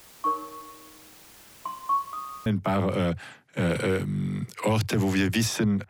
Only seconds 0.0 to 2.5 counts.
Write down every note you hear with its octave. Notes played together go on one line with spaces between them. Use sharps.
D#4 A#4 C#5 C#6
C6
C#6
D#6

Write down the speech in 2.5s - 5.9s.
ein paar äh, äh, ähm, Orte, wo wir wissen,